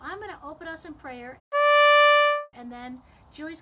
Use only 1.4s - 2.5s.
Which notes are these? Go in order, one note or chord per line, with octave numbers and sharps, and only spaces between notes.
D5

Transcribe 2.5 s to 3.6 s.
and then Julie's